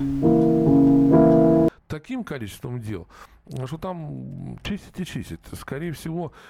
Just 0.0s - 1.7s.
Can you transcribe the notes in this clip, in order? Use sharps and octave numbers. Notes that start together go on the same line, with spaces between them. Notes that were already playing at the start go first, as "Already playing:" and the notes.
Already playing: C#3
E3 A#3 E4
C#3
E3 A#3 E4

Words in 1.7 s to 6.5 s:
таким количеством дел, что там чистить и чистить. Скорее всего,